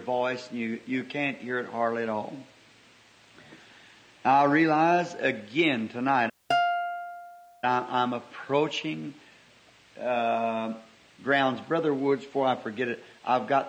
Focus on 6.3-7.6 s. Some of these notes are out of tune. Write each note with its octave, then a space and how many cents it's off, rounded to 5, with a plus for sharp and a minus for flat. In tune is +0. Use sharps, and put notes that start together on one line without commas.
F5 +5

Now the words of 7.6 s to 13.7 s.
I, am approaching uh, grounds. Brother Woods, before I forget it, I've got